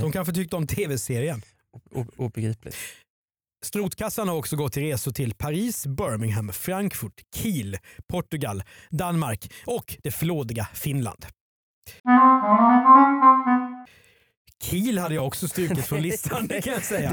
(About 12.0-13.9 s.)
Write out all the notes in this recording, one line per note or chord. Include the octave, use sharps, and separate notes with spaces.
B3
C4
G#3
A3
A#3
B3
C4
C#4
C4
B3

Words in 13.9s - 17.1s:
Kiel hade jag också strukit från listan, det kan jag säga.